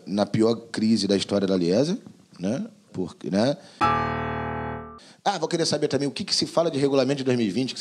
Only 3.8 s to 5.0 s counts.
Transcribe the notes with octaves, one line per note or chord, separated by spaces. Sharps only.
D#1 G#5 D6 E6